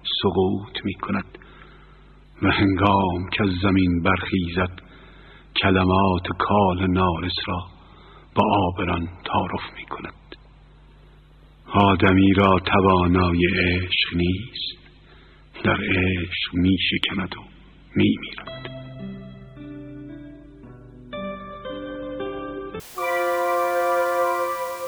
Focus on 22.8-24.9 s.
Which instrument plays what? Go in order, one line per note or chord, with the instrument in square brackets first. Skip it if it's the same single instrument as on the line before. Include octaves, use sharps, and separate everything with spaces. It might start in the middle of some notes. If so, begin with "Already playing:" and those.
[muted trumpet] F4 [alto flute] C5 [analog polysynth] B5 D6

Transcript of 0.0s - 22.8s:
سقوط می کند و هنگام که زمین برخیزد کلمات کال نارس را با آبران تعارف می کند. آدمی را توانای عشق نیست. در عشق می شکند و می میرد.